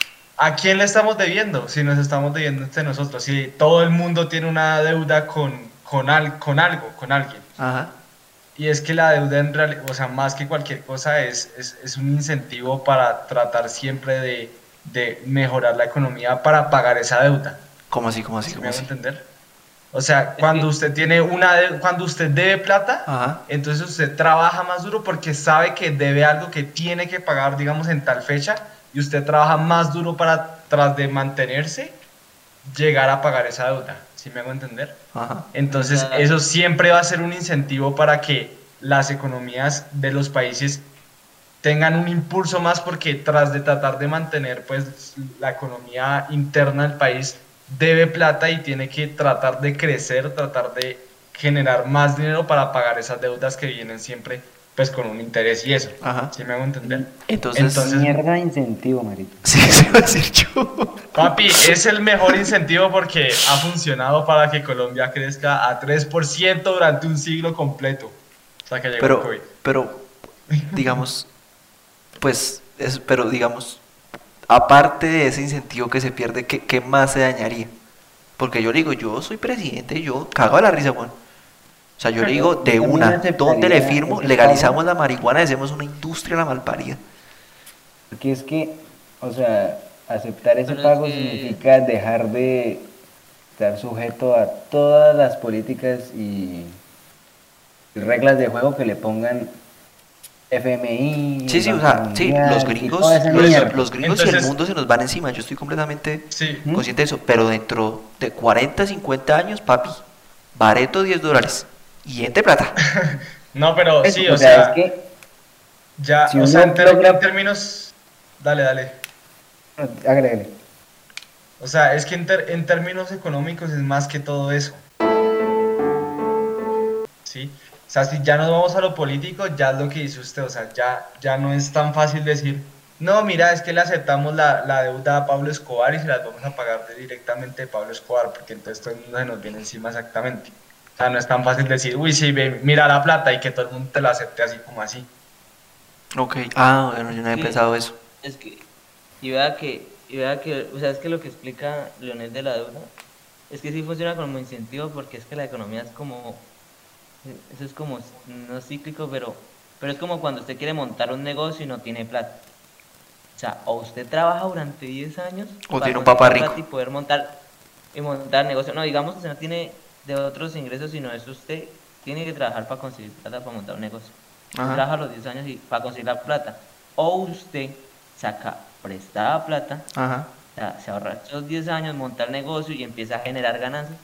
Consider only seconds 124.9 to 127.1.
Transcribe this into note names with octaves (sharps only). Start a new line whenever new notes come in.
A3 E4
A3
D3
A3
A3